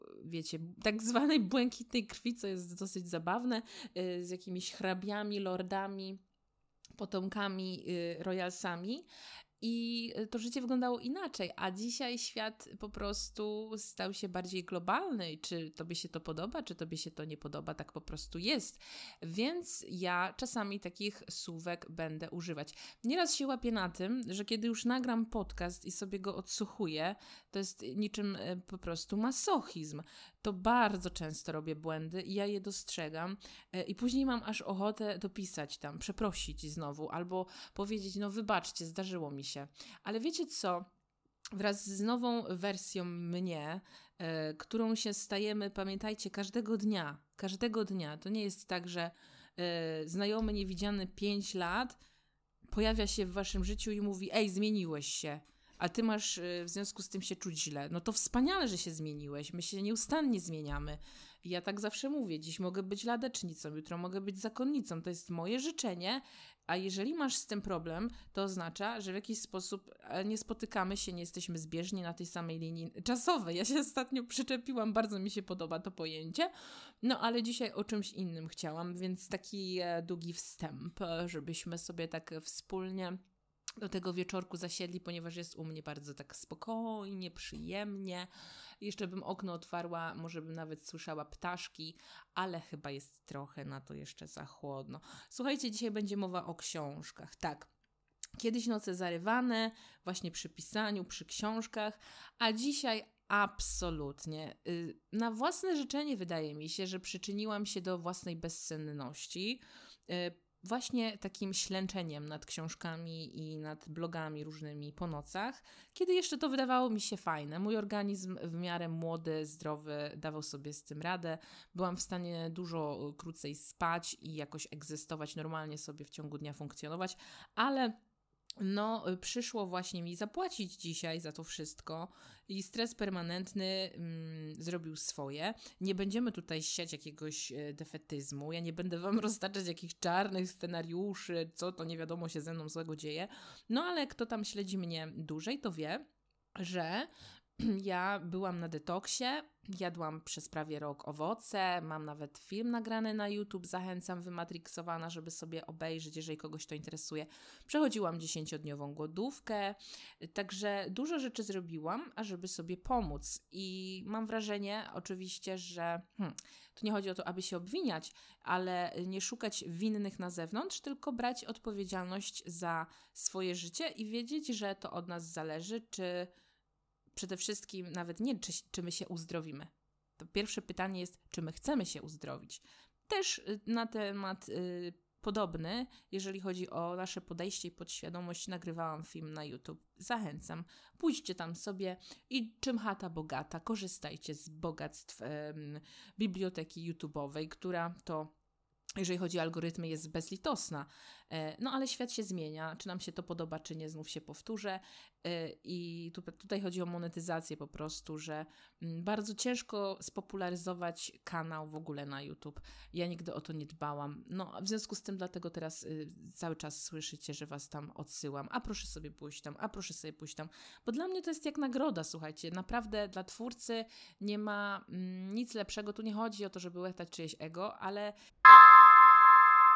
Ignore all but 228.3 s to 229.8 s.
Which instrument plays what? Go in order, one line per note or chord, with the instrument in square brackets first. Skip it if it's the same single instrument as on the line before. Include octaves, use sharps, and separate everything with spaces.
[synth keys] C6 D#6 E6 G#6 A6 C7